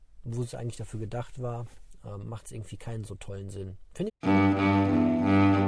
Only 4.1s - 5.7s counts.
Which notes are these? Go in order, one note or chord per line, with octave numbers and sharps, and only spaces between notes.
G2
G2
E2
G2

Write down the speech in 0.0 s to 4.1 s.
wo es eigentlich dafür gedacht war, ähm, macht es irgendwie keinen so tollen Sinn. Finde